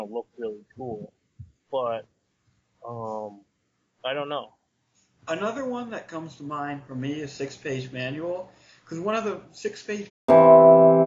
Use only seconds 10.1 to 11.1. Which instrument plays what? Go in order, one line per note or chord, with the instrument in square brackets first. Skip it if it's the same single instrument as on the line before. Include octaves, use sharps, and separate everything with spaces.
[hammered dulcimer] C3 E3